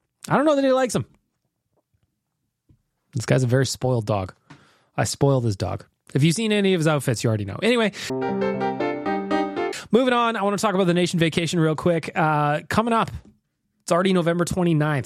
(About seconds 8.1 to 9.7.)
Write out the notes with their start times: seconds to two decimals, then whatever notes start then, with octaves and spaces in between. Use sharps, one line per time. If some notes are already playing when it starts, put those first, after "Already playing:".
Already playing: C3
8.21 G4 A#4
8.28 G3
8.41 A4 C5
8.54 C3
8.61 G4 A#4
8.80 D4 F4 A4
9.06 G3 D#4 G4
9.31 D4 D#4 G4
9.56 F4 G4 A4